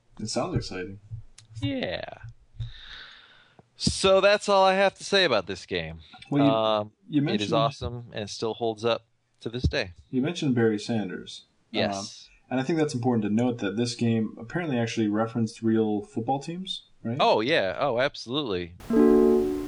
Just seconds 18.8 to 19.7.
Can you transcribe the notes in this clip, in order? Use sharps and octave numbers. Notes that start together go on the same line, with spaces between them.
A#3 D4 F#4 A4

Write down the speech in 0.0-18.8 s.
It sounds exciting. Yeah. So that's all I have to say about this game. Well, you, um, you mentioned is awesome and still holds up to this day. you mentioned Barry Sanders. Yes. Um, and I think that's important to note that this game apparently actually referenced real football teams, right? oh yeah. Oh, absolutely.